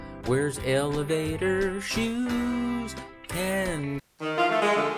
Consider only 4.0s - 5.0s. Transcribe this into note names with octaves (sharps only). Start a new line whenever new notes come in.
D#3
E3 F3 F4
A3
G#3
D3 F3 A3 A#3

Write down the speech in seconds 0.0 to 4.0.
wears elevator shoes. Ken